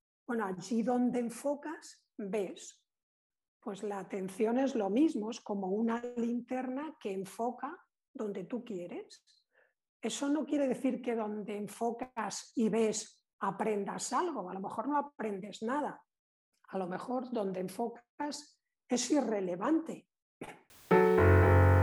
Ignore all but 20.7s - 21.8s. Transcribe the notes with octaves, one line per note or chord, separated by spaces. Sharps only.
F#3 A4
F#1
F#1